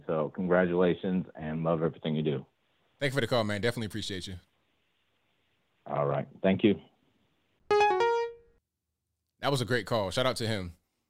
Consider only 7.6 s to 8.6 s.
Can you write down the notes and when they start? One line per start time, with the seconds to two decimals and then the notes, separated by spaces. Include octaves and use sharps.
7.71 G#4
7.80 G#5
7.90 F#4
8.00 A#4